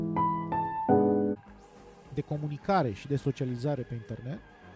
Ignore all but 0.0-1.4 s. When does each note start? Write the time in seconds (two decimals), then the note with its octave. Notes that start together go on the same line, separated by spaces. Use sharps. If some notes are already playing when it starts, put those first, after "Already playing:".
Already playing: G#2 E3
0.17 B5
0.52 A5
0.88 G#2 G#3 B3 D4 F#5